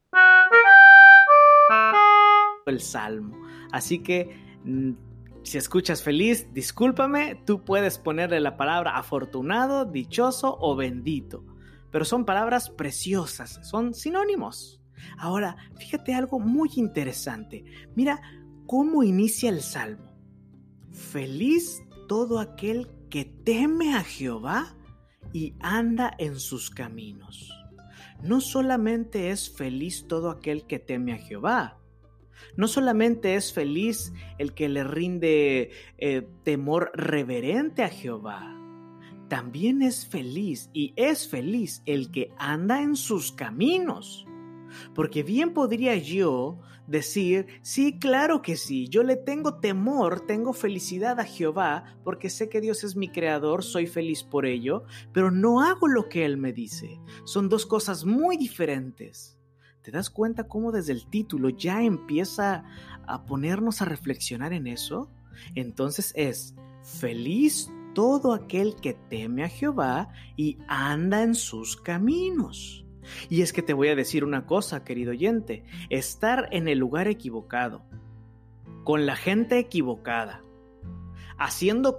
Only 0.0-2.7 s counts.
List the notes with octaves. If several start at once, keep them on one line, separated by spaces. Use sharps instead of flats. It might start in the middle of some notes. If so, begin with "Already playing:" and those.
F#4
A#4
G5
D5
A3
G#4